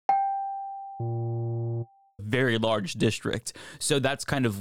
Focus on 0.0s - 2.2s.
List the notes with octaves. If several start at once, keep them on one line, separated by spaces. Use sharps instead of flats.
G5
A#2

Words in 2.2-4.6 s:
very large district. So that's kind of